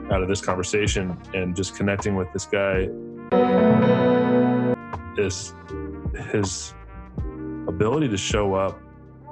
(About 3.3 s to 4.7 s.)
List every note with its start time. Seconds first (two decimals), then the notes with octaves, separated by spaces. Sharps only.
3.32 F#3 B3
3.51 F#3
3.57 A3
3.70 B2
3.82 B3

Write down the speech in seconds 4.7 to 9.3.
is his ability to show up